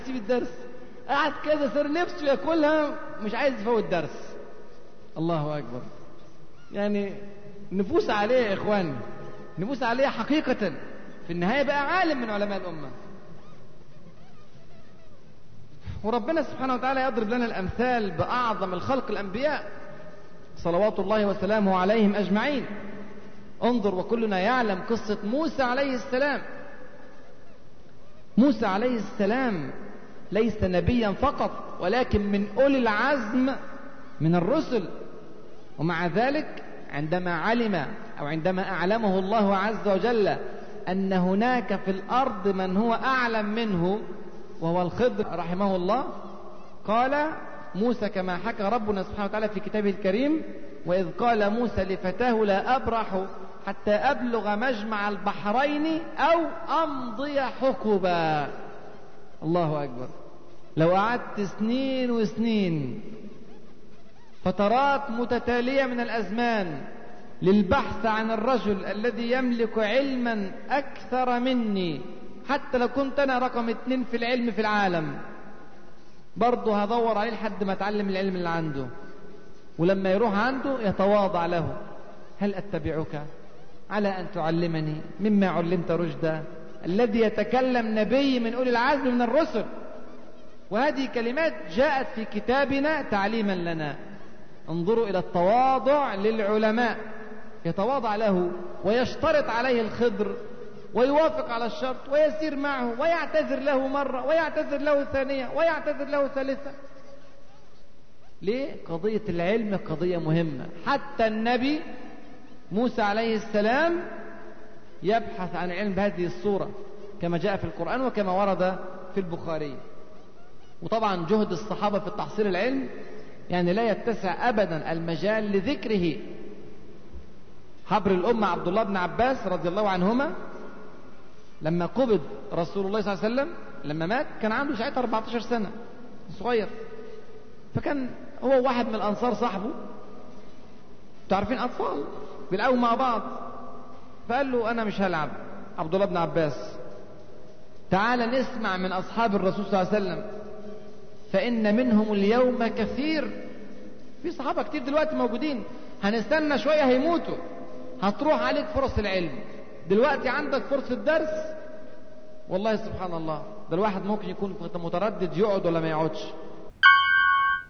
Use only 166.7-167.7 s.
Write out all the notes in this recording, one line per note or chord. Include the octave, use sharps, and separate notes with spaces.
C#6 F#6 G6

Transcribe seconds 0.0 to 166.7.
يسيب الدرس. قاعد كده صار نفسه ياكلها مش عايز يفوت الدرس الله أكبر. يعني نفوس عليه يا إخواني. نفوس عليه حقيقة. في النهاية بقى عالم من علماء الأمة. وربنا سبحانه وتعالى يضرب لنا الأمثال بأعظم الخلق الأنبياء. صلوات الله وسلامه عليهم أجمعين. انظر وكلنا يعلم قصة موسى عليه السلام. موسى عليه السلام ليس نبيا فقط ولكن من أولي العزم من الرسل. ومع ذلك عندما علم أو عندما أعلمه الله عز وجل أن هناك في الأرض من هو أعلم منه وهو الخضر رحمه الله قال موسى كما حكى ربنا سبحانه وتعالى في كتابه الكريم وإذ قال موسى لفتاه لا أبرح حتى أبلغ مجمع البحرين أو أمضي حقبا الله أكبر. لو قعدت سنين وسنين فترات متتالية من الأزمان للبحث عن الرجل الذي يملك علما أكثر مني حتى لو كنت أنا رقم اتنين في العلم في العالم. برضه هدور عليه لحد ما أتعلم العلم اللي عنده. ولما يروح عنده يتواضع له. هل أتبعك؟ على أن تعلمني مما علمت رشدا. الذي يتكلم نبي من أولي العزم من الرسل. وهذه كلمات جاءت في كتابنا تعليما لنا. انظروا إلى التواضع للعلماء. يتواضع له ويشترط عليه الخضر ويوافق على الشرط ويسير معه ويعتذر له مرة ويعتذر له ثانية ويعتذر له ثالثة. ليه؟ قضية العلم قضية مهمة. حتى النبي موسى عليه السلام يبحث عن العلم بهذه الصورة كما جاء في القرآن وكما ورد في البخاري. وطبعا جهد الصحابة في تحصيل العلم يعني لا يتسع أبدا المجال لذكره. حبر الأمة عبد الله بن عباس رضي الله عنهما لما قبض رسول الله صلى الله عليه وسلم لما مات كان عنده ساعتها 14 سنة صغير. فكان هو واحد من الأنصار صاحبه. تعرفين أطفال؟ بيلعبوا مع بعض. فقال له أنا مش هلعب. عبد الله بن عباس تعال نسمع من أصحاب الرسول صلى الله عليه وسلم. فإن منهم اليوم كثير. في صحابة كتير دلوقتي موجودين. هنستنى شوية هيموتوا. هتروح عليك فرص العلم. دلوقتي عندك فرصة درس. والله سبحان الله ده الواحد ممكن يكون متردد يقعد ولا ما يقعدش.